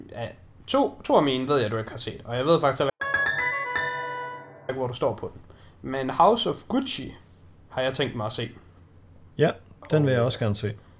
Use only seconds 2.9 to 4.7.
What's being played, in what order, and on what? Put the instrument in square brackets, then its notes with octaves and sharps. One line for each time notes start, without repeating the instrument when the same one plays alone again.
[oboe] C#5 [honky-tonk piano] G#6
[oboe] C#5 [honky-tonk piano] G#6
[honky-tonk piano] A6
[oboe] B4 [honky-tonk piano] B6
[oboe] C#5
B4
[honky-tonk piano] A6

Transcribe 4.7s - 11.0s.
ikke, hvor du står på den. Men House of Gucci har jeg tænkt mig at se. Ja, den vil jeg også gerne se.